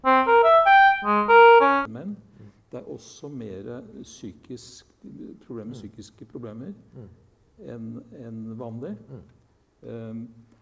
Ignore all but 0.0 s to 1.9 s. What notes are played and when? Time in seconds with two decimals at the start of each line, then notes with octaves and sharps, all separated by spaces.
0.06 C4
0.27 A#4
0.44 E5
0.66 G5
1.05 G#3
1.29 A#4
1.61 C#4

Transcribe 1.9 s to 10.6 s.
enn menn. Mm. Det er også mer psykisk, problem, mm. psykiske problemer mm. enn en vanlig. Um,